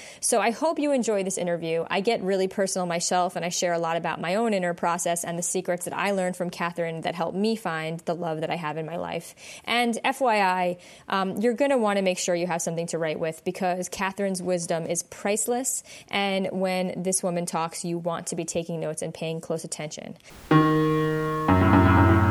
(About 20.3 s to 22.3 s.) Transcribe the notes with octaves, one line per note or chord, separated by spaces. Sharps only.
D#3
F#2
A2
F#2
A2
F#2
A2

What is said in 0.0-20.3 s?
So I hope you enjoy this interview. I get really personal myself, and I share a lot about my own inner process and the secrets that I learned from Katherine Katherine that helped me find the love that I have in my life. And FYI, um, you're going to want to make sure you have something to write with because Katherine's wisdom is priceless. And when this woman talks, you want to be taking notes and paying close attention.